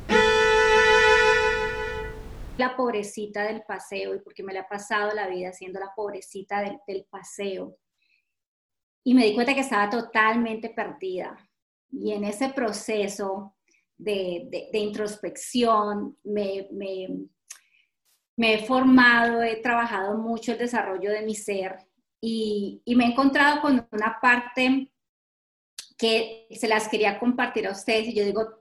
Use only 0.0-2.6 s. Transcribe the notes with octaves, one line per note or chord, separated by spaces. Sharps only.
A4 B4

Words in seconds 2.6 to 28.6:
la pobrecita del paseo y por qué me la he pasado la vida siendo la pobrecita del, paseo? Y me di cuenta que estaba totalmente perdida. Y en ese proceso de, introspección me, me, he formado, he trabajado mucho el desarrollo de mi ser y, y me he encontrado con una parte que se las quería compartir a ustedes y yo digo,